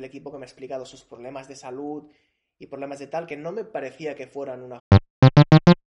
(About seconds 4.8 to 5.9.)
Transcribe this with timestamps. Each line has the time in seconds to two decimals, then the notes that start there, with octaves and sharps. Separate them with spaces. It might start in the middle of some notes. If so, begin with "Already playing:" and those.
4.92 G2
5.22 C3
5.37 D3
5.52 D#3
5.67 F3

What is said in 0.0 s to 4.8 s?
equipo que me ha explicado sus problemas de salud y problemas de tal, que no me parecía que fueran una